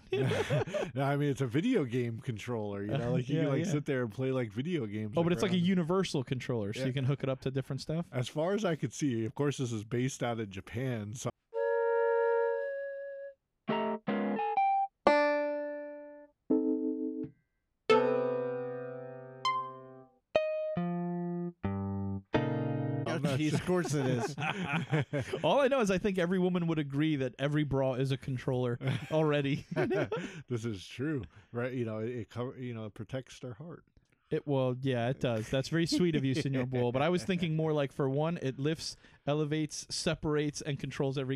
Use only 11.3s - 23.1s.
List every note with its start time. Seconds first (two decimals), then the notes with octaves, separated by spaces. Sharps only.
11.55 A#4 C#5
13.69 A3 G4 A4 D#5 E5 A#5
14.08 G#3 B3 C#4 F4 A#4
14.36 A4 G#5
14.57 G5
15.07 D4
16.50 C4 D#4 A4
17.90 C3 B3 A4
19.45 C6
20.36 D#5
20.77 F3
21.65 G2
22.34 A#2 C#3 A#3 D#4 A4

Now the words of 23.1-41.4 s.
I'm not Jeez, sure. of course it is. All I know is I think every woman would agree that every bra is a controller already. this is true, right? You know, it, it cover, you know, it protects their heart. It well, yeah, it does. That's very sweet of you, Senor Bull. But I was thinking more like for one, it lifts, elevates, separates, and controls every